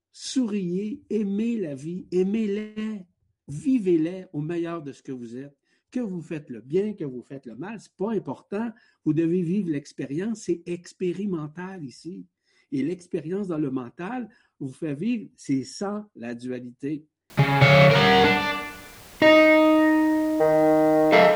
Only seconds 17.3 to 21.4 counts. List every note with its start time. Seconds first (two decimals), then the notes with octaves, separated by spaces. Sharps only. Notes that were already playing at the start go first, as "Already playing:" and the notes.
17.39 C#3
17.61 D3 C#5
17.91 A#4 F#5
18.24 D4
19.22 D#4 D#5
20.40 D#3
21.12 G#3 A4 E5 F5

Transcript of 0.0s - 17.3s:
Souriez. Aimez la vie. Aimez-les. Vivez-les au meilleur de ce que vous êtes. Que vous faites le bien, que vous faites le mal, c'est pas important. Vous devez vivre l'expérience. C'est expérimental ici. Et l'expérience dans le mental vous fait vivre, c'est ça la dualité.